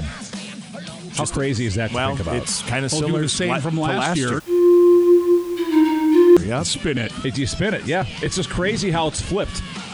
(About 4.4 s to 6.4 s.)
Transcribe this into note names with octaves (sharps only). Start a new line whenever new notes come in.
F4
E4
D#4
D#4
F4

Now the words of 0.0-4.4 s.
How crazy is that to Well, think about? it's kinda Well, do similar the same li- from to last, last year.